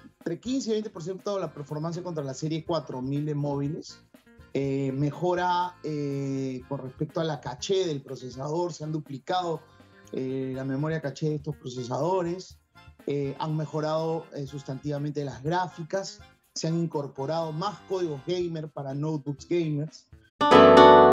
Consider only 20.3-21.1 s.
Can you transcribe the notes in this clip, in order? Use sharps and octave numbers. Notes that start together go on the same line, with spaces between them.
D4
F#2 E3 A3 B3 E4
D4 F#4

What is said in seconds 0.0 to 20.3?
entre 15 y 20% de la performance contra la serie 4000 de móviles. Eh, mejora eh, con respecto a la caché del procesador, se han duplicado eh, la memoria caché de estos procesadores, han mejorado sustantivamente las gráficas, se han incorporado más códigos gamer para notebooks gamers